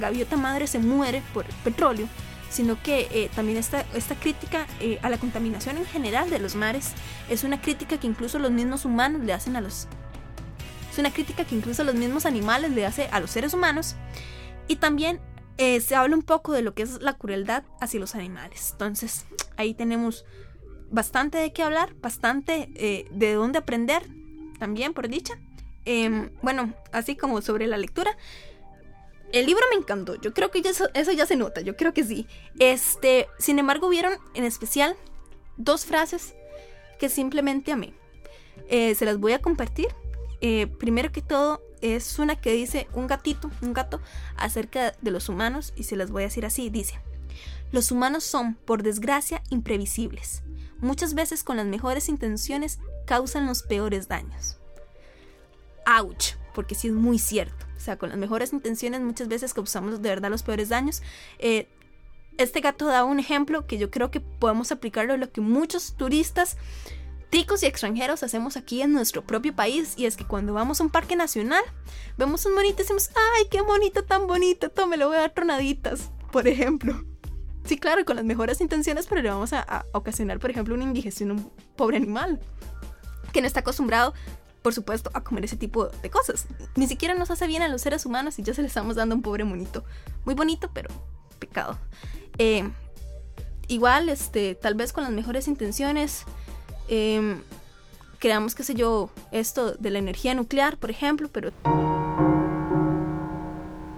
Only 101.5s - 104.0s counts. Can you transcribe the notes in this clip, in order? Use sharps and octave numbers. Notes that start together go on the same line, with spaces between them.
D#2 D#3 F#3 A#4 A#5
D#2 D#3 F#3 C5 C6
D#2 D#3 F#3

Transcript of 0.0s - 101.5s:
gaviota madre se muere por el petróleo, sino que eh, también esta, esta crítica eh, a la contaminación en general de los mares es una crítica que incluso los mismos humanos le hacen a los... Es una crítica que incluso los mismos animales le hacen a los seres humanos. Y también eh, se habla un poco de lo que es la crueldad hacia los animales. Entonces, ahí tenemos bastante de qué hablar, bastante de dónde aprender, también por dicha. Em, bueno, así como sobre la lectura. El libro me encantó, yo creo que eso, ya se nota, yo creo que sí. Este, sin embargo, vieron en especial dos frases que simplemente amé. Eh, se las voy a compartir. Eh, primero que todo, es una que dice un gatito, un gato, acerca de los humanos, y se las voy a decir así, dice, los humanos son, por desgracia, imprevisibles. Muchas veces con las mejores intenciones causan los peores daños. ¡Auch! Porque sí es muy cierto. O sea, con las mejores intenciones muchas veces causamos de verdad los peores daños. Eh, este gato da un ejemplo que yo creo que podemos aplicarlo a lo que muchos turistas ticos y extranjeros hacemos aquí en nuestro propio país y es que cuando vamos a un parque nacional vemos un monito y decimos ay qué bonito tan bonito tome le voy a dar tronaditas por ejemplo sí claro con las mejores intenciones pero le vamos a, a ocasionar por ejemplo una indigestión a un pobre animal que no está acostumbrado por supuesto, a comer ese tipo de cosas. Ni siquiera nos hace bien a los seres humanos y ya se le estamos dando un pobre monito. Muy bonito, pero pecado. Eh, igual, este, tal vez con las mejores intenciones, eh, creamos, qué sé yo, esto de la energía nuclear, por ejemplo, pero